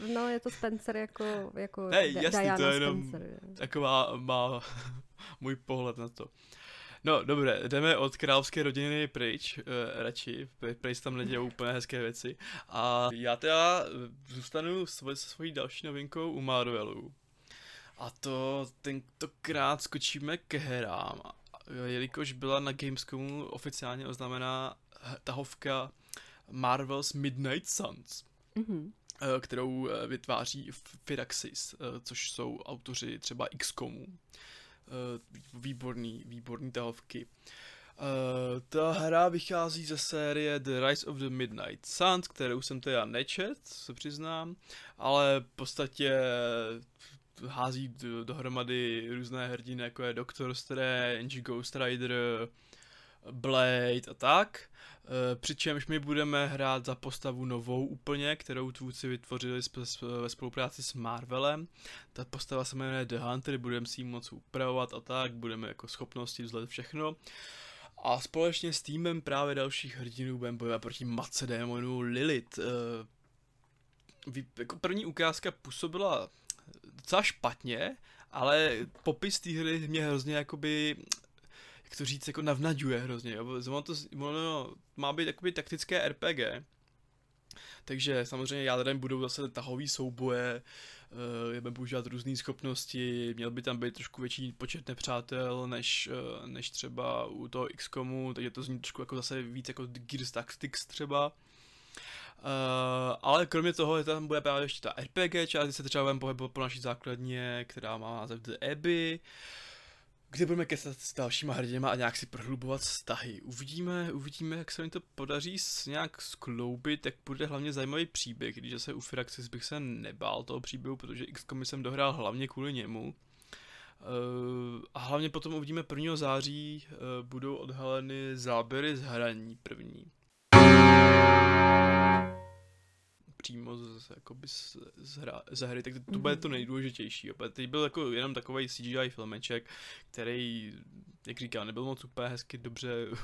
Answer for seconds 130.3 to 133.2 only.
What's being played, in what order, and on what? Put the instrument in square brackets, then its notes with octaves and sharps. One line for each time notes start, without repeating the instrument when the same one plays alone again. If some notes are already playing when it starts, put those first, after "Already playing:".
[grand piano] F#2 C3